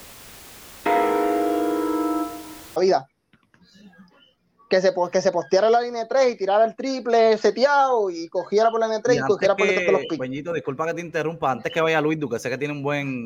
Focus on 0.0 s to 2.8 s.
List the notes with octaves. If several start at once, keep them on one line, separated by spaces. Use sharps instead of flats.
D#4 E4 G#4 A#4 B4 F5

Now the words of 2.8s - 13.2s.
vida. Que se, que se posteara la línea de 3 y tirara el triple seteado y cogiera por la línea de 3 y, y cogiera por que, los picks. Peñito, disculpa que te interrumpa, antes que vaya Luis Duque, sé que tiene un buen,